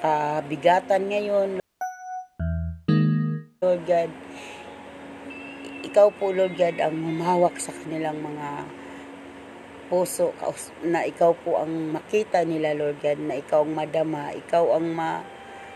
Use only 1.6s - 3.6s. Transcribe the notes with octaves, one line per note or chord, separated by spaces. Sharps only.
F#5
E2
D#3 G#3 A#3